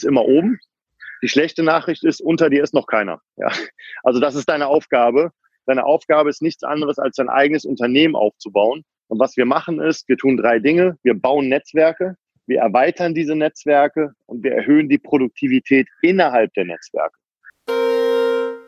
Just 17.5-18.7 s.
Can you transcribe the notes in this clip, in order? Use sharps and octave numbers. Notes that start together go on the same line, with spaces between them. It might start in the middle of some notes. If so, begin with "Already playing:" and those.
C4 A#4